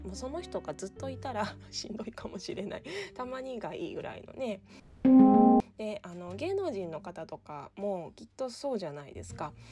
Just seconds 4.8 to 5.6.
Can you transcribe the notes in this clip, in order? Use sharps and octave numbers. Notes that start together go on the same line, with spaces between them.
C4
G#3
A#3